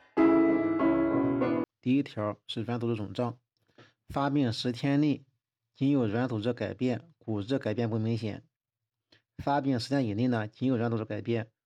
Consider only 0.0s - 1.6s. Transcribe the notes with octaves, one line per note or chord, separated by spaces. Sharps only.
D2 C#3 E3 E4 G#4
G#2 E3
C#2 C#3 E3 C#4 E4
C#2 B2
E3 B3 D4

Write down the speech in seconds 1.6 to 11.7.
第一条是软组织肿胀，发病十天内仅有软组织改变，骨质改变不明显。发病十天以内呢，仅有软组织改变。